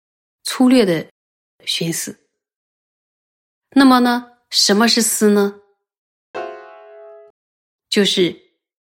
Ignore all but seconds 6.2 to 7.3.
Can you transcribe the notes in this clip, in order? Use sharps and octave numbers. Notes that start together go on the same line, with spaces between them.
F4 F#4 G#4 C5 E5